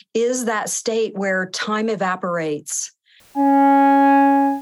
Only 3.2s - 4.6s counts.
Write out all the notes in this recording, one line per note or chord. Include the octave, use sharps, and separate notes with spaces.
C#4 G#5